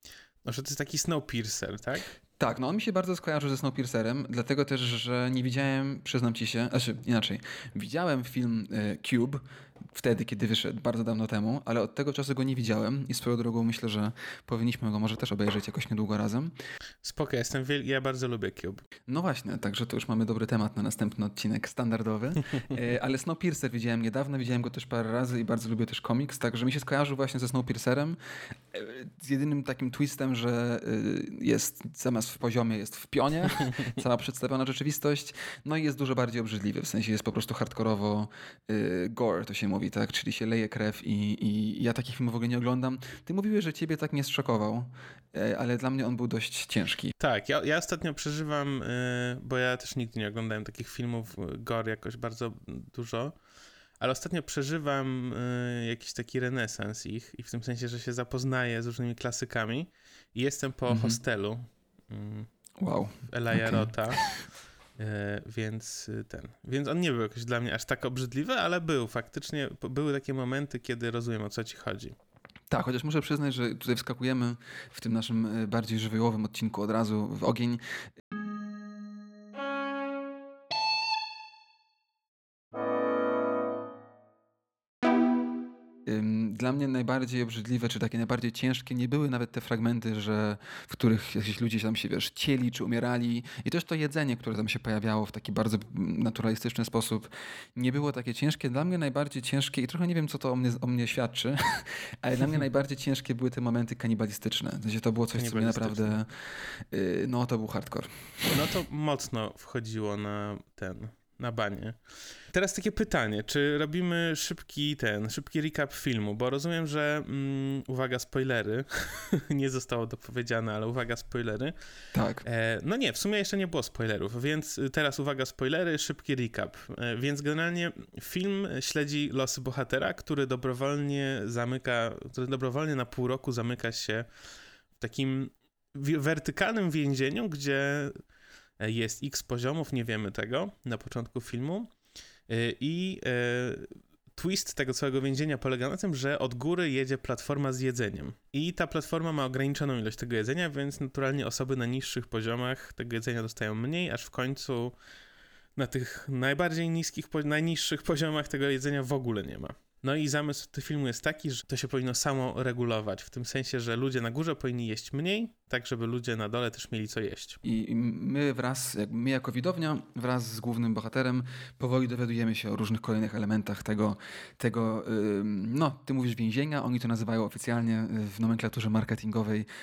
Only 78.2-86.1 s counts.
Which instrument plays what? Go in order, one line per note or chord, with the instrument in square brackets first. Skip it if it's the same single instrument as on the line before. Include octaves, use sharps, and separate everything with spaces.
[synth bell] G#3
[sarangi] C#4
[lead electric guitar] A5
[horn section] A2 A3 B3 C#4 D5 D#5
[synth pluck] B3 E4 G4